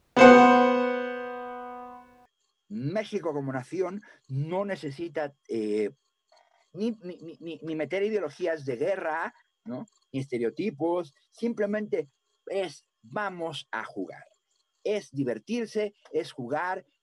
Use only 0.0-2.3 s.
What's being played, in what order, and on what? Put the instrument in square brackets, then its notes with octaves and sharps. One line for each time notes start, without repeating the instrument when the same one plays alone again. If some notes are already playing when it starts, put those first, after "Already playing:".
[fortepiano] B3 C5 F#5